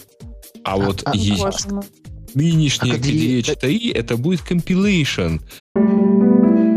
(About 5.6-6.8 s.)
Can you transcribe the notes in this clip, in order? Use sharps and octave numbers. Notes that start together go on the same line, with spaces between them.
G3 A3
G3
B3
E4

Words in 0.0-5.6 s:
А, вот а, есть Боже мой. нынешняя А KDE KDE 4 это будет compilation